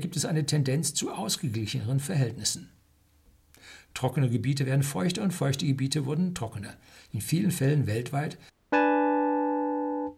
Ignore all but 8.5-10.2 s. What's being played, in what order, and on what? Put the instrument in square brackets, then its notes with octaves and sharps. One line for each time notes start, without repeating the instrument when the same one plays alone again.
[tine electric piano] D4 B4 G#5 A5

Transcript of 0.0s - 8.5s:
gibt es eine Tendenz zu ausgeglicheneren Verhältnissen. Trockene Gebiete werden feuchter und feuchte Gebiete wurden trockener. In vielen Fällen weltweit